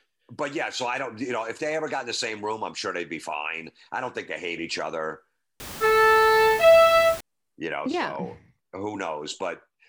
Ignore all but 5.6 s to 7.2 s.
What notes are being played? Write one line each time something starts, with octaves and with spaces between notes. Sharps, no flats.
A4
E5